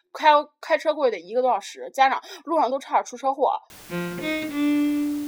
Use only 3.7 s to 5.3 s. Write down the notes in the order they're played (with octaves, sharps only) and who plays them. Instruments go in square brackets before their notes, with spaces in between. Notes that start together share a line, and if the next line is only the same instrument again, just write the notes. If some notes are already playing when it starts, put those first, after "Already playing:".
[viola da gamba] F3
D#4
D4